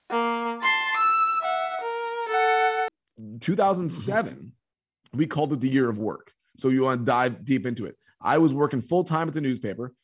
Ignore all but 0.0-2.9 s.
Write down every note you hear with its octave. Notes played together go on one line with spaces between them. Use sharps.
A#3
A5 C6
E6
E5 F#5
A#4
A4 F#5